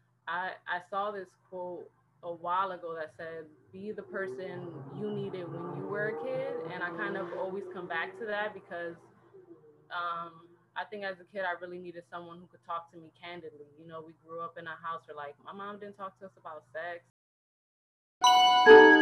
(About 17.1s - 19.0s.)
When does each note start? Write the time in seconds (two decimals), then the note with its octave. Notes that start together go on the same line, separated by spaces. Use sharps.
18.24 F#5 B5 F#7
18.66 D#4 G4 A4 G#6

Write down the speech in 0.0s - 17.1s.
I I saw this quote a while ago that said, "Be the person you needed when you were a kid," and I kind of always come back to that because um, I think as a kid I really needed someone who could talk to me candidly. You know, we grew up in a house where like my mom didn't talk to us about sex.